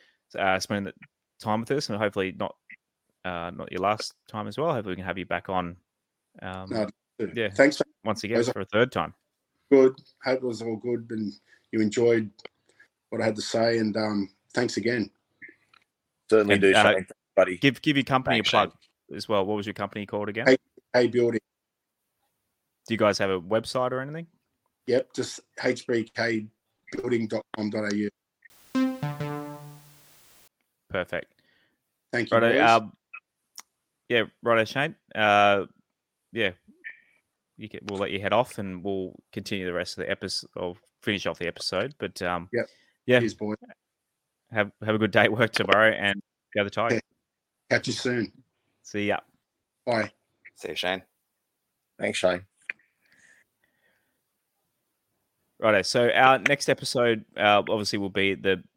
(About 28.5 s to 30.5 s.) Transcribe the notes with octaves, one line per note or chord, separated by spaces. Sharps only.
C4
D3
D3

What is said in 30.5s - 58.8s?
Perfect. Thank you. Righto. Um, yeah, righto, Shane. Uh, yeah, you can, we'll let you head off, and we'll continue the rest of the episode, or finish off the episode. But um, Yep. yeah, Cheers, boys. have have a good day at work tomorrow, and go the Tigers. Catch you soon. See ya. Bye. See you, Shane. Thanks, Shane. Righto. So our next episode, uh, obviously, will be the